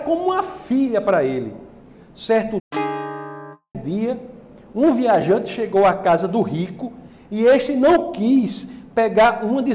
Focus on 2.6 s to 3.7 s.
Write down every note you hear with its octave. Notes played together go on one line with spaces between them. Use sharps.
D3 D#4 G#4